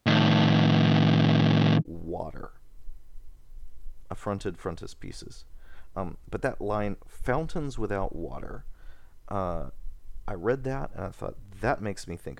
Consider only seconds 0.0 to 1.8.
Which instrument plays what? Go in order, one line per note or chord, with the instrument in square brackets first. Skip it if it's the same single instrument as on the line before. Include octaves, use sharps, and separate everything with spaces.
[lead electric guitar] A2 D#3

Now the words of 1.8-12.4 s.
water. Affronted frontispieces. Um, but that line, fountains without water, uh, I read that and I thought that makes me think